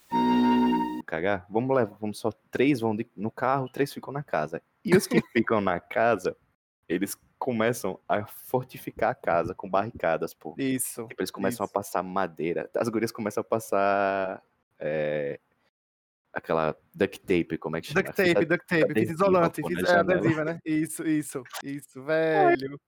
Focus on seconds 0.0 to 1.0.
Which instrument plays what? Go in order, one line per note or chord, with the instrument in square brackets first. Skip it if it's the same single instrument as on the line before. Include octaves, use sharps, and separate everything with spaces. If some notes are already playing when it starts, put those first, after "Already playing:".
[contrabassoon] B1 [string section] A#5